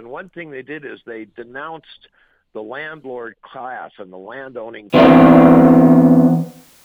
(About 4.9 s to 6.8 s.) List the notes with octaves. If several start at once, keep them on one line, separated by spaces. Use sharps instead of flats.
E3 B3 C4 D4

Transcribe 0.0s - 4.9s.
And one thing they did is they denounced the landlord class and the landowning